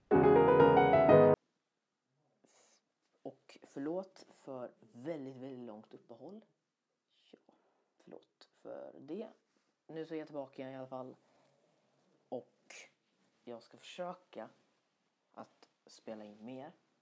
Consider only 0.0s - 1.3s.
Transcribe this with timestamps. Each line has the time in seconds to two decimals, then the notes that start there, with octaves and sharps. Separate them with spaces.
0.11 E2 C#3 G#3 F#4
0.23 G#4
0.36 A#4
0.48 B4
0.60 E2 C#3 G#3 A#4
0.77 F#5
0.93 E5
1.09 G#2 D#3 G#3 B3 D#5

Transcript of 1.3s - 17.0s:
Och förlåt för väldigt, väldigt långt uppehåll. Ja, förlåt för det. Nu så är jag tillbaka i alla fall. Och jag ska försöka att spela in mer.